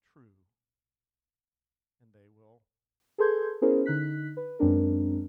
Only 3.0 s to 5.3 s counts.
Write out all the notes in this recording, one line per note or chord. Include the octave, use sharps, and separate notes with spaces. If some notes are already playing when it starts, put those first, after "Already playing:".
G#4 A4 B4 C6 G6 G#6
B3 C#4 E4 G#4 A#4 C5
D3 D#4 F#6 B6
B4
F#2 G#3 C4 D4 A#4